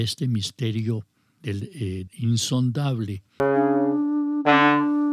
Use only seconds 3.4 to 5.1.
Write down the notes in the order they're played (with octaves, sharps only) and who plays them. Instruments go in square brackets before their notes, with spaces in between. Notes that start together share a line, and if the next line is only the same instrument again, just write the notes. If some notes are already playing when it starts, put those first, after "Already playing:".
Already playing: [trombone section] C#3
[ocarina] D4
[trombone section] D3 [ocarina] D4
[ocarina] C#4
D4